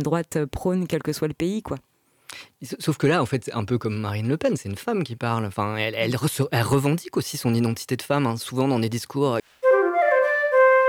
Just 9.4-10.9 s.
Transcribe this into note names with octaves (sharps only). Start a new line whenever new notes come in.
C5
G4
F4
F5
D5
C5
D5
C5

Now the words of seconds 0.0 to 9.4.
droite prône, quel que soit le pays, quoi. Sauf que là, en fait, un peu comme Marine Le Pen, c'est une femme qui parle. Enfin, elle, elle, revendique aussi son identité de femme. Hein. Souvent dans des discours,